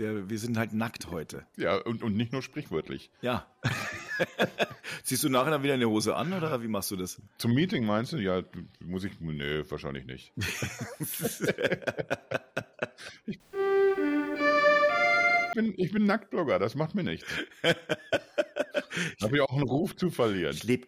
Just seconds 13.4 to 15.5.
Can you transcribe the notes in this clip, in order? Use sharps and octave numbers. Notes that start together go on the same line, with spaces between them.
G4
D4
D5
F5 C7